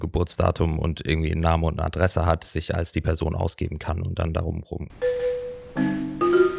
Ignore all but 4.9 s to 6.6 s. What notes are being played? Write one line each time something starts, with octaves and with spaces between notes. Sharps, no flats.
B4
B4
D3 G3 C4 D#4
F4
F#4